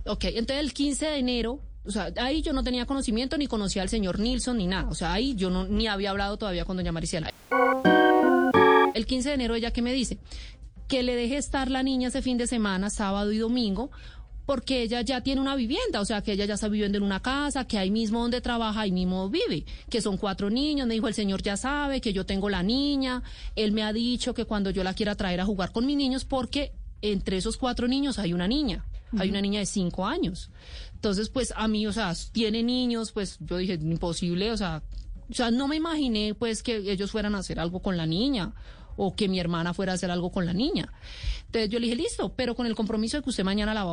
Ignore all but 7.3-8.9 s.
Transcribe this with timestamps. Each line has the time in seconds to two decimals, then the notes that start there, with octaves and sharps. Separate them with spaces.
7.52 C4 B4 F#5 C#6
7.85 D4 D#4 F#4 B4 G6
8.23 C4 F4 F#5
8.54 C#4 F#4 A4 A#5 D6 G#6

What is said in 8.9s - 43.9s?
El 15 de enero ella que me dice que le deje estar la niña ese fin de semana, sábado y domingo, porque ella ya tiene una vivienda, o sea, que ella ya está viviendo en una casa, que ahí mismo donde trabaja, ahí mismo vive, que son cuatro niños, me dijo el señor ya sabe que yo tengo la niña, él me ha dicho que cuando yo la quiera traer a jugar con mis niños, porque entre esos cuatro niños hay una niña, hay una niña de cinco años. Entonces, pues a mí, o sea, tiene niños, pues yo dije, imposible, o sea, o sea, no me imaginé pues que ellos fueran a hacer algo con la niña o que mi hermana fuera a hacer algo con la niña. Entonces yo le dije, listo, pero con el compromiso de que usted mañana la va